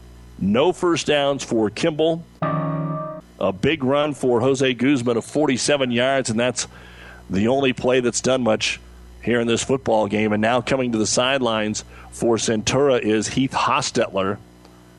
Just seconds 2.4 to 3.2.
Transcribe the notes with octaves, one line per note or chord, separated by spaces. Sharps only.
D#3 F3 C#4 D#4 D5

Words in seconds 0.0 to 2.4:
no first downs for Kimball.